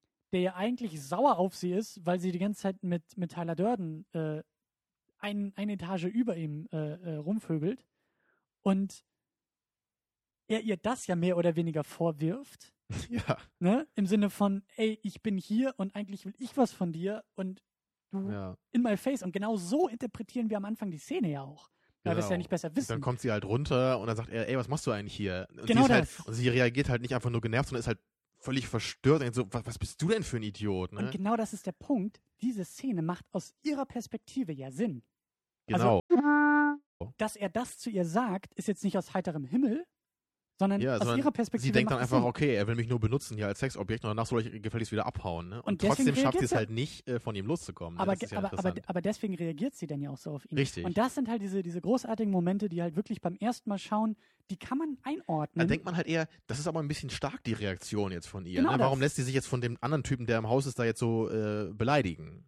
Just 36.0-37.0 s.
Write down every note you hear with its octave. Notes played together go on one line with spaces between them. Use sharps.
F4
B3
D4